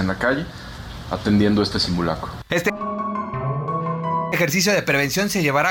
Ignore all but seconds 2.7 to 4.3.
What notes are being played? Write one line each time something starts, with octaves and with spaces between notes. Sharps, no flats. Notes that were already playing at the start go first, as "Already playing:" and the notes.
Already playing: G#3 D6
C#6
C#6
C6
C3
C#3
D3
D#3
E3 C#6
C6
B5